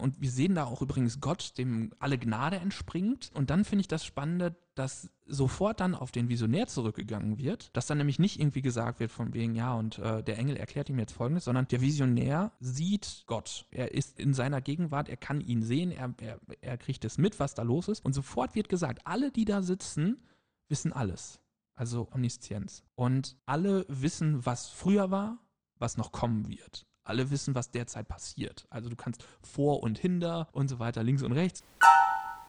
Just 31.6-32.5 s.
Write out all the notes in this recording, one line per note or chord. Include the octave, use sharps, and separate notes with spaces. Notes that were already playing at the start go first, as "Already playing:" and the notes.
G5 A5 A#5 E6 F#6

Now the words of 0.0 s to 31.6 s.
Und wir sehen da auch übrigens Gott, dem alle Gnade entspringt. Und dann finde ich das Spannende, dass sofort dann auf den Visionär zurückgegangen wird, dass dann nämlich nicht irgendwie gesagt wird von wegen, ja, und äh, der Engel erklärt ihm jetzt Folgendes, sondern der Visionär sieht Gott. Er ist in seiner Gegenwart, er kann ihn sehen, er, er, er kriegt es mit, was da los ist. Und sofort wird gesagt, alle, die da sitzen, wissen alles. Also Omniszienz. Und alle wissen, was früher war, was noch kommen wird alle wissen, was derzeit passiert. Also du kannst vor und hinter und so weiter, links und rechts.